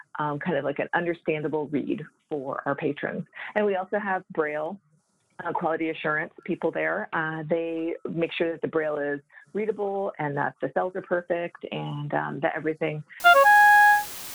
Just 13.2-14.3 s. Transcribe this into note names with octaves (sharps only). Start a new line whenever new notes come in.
F5
C#5
G#5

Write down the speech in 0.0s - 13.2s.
um, kind of like an understandable read for our patrons. And we also have Braille uh, quality assurance people there. Uh, they make sure that the Braille is readable and that the cells are perfect and um, that everything